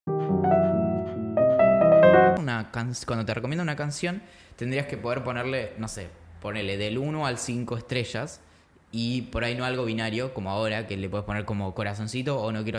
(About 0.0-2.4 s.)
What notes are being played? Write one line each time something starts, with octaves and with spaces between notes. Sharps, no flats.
D#3 G4
F#2
F#5
E3 E5
A2
F#3
A2
C3 D#5
C2 E5
E3 D#5
D#5
F#2 C5
F#4